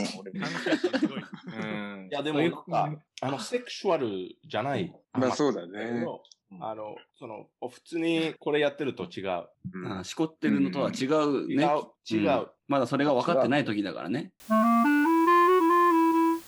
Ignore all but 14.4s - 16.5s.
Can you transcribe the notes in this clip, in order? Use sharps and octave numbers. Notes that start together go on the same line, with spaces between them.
A3
A#3
D4
E4
F4
F#4
E4
F4
E4
E4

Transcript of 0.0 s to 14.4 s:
い。や、でも、なんか、あの、セクシュアルじゃない？まあそうだね。どあの、その、普通にこれやってると違う。うんあしこってるのとは違うね。違う、違うんう。まだそれが分かってない時だからね。